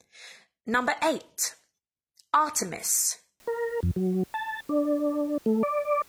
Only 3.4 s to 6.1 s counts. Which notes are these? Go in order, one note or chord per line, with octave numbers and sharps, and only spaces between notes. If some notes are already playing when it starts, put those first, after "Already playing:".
A#4
F2
F#3
A5
D4
A3
D5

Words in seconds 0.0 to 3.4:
Number eight, Artemis,